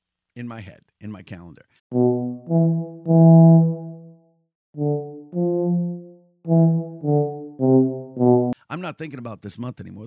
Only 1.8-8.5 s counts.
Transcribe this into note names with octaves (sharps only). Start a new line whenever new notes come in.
B2
E3
E3
D3
F3
E3
D3
C3
B2